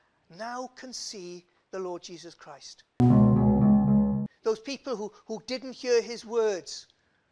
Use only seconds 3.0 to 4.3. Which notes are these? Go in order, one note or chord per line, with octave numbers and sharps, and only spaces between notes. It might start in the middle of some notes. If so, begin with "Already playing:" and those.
Already playing: B2
C#2
C#2
C#2
C#2